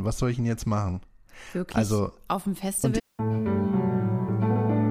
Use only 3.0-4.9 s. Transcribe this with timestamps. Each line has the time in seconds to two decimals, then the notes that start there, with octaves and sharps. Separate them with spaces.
3.19 A2 A3
3.46 G2 G3
3.73 C3 F#3
3.87 B2
4.00 A2
4.14 B2
4.28 A2 G3
4.42 A3
4.50 B3
4.56 A3
4.69 D4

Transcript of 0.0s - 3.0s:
Was soll ich denn jetzt machen? Wirklich? Also auf dem Festival?